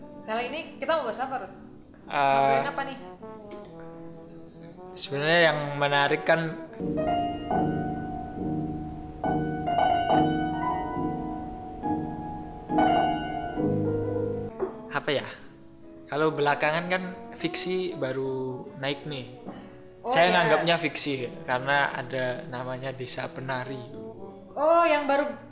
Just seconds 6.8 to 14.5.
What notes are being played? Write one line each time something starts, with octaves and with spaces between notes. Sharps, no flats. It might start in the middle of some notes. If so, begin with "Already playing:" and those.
Already playing: D#2 D3 F#3 A#3
D#5
F5
D#2 D3 F#3 A#3 F#5
D#2 D3 F#3 A#3
D#2 D3 F#3 A#3 F#5
F5
F#5
F5
F2 D#3 A#3 F#5
A#5
B5
A#5
F2 D#3 A#3
F2 D#3 A#3 G#5
F2 D#3 A#3 G#5
F#5
F5
F#5
G#1 G#2 D#3 A#3 B4
A#4
B4
A#4